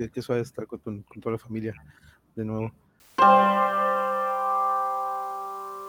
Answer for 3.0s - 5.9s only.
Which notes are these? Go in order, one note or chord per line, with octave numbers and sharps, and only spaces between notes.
G3 C5